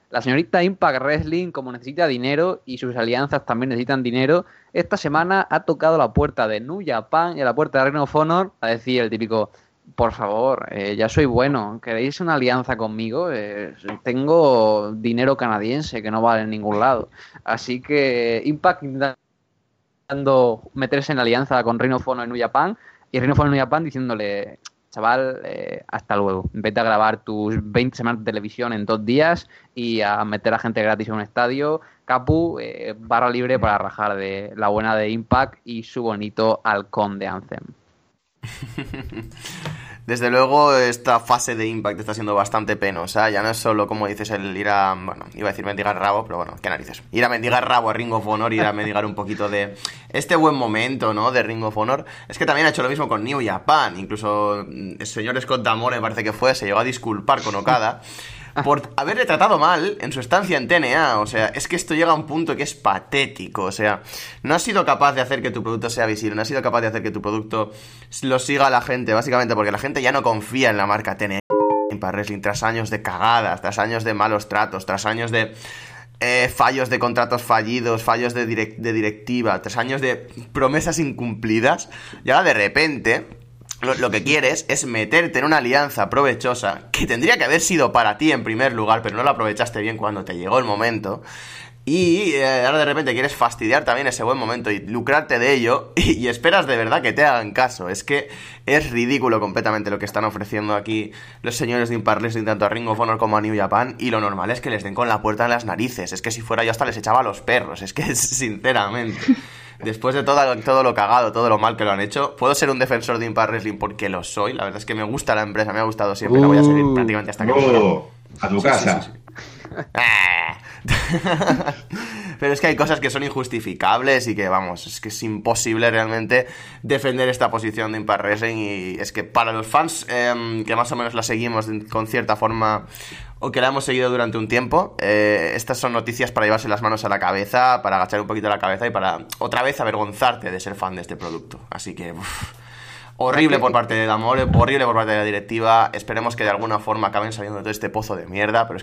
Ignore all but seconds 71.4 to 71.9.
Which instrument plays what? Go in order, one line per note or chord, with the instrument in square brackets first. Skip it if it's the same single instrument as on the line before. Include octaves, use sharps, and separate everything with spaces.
[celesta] D#4 G#4 C5 B5
A#5
A5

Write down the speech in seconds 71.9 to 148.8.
Impact Wrestling tras años de cagadas, tras años de malos tratos, tras años de... Eh, fallos de contratos fallidos, fallos de, de directiva, tras años de promesas incumplidas, y ahora de repente lo, que quieres es meterte en una alianza provechosa que tendría que haber sido para ti en primer lugar, pero no la aprovechaste bien cuando te llegó el momento. Y eh, ahora de repente quieres fastidiar también ese buen momento y lucrarte de ello y, esperas de verdad que te hagan caso. Es que es ridículo completamente lo que están ofreciendo aquí los señores de Impact Wrestling, tanto a Ring of Honor como a New Japan. Y lo normal es que les den con la puerta en las narices. Es que si fuera yo hasta les echaba a los perros. Es que sinceramente después de todo, todo lo cagado, todo lo mal que lo han hecho, puedo ser un defensor de Impact Wrestling porque lo soy. La verdad es que me gusta la empresa, me ha gustado siempre, la voy a seguir uh, prácticamente hasta que oh, A tu casa. Pero es que hay cosas que son injustificables y que, vamos, es que es imposible realmente defender esta posición de Impact Wrestling. Y es que para los fans em, que más o menos la seguimos con cierta forma o que la hemos seguido durante un tiempo, eh, estas son noticias para llevarse las manos a la cabeza, para agachar un poquito la cabeza y para otra vez avergonzarte de ser fan de este producto. Así que. Horrible por parte de Damore, horrible por parte de la directiva. Esperemos que de alguna forma acaben saliendo de todo este pozo de mierda, pero es